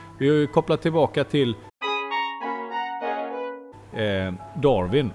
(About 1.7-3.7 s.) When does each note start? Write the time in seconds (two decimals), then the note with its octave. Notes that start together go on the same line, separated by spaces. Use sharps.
1.82 C#4 G#4 B5 D#6
2.11 A#5 C#6
2.41 A#3 C#4 F#4 G#5 B5
2.70 F#5 A#5
3.00 A#3 C#4 F4 G#4 D#5 F#5
3.30 B4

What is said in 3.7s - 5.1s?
eh, Darwin.